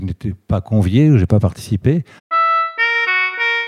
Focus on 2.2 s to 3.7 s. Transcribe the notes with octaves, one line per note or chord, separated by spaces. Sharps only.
E5
A#4
F#4
A#4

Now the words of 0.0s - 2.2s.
je n'étais pas convié, où je n'ai pas participé,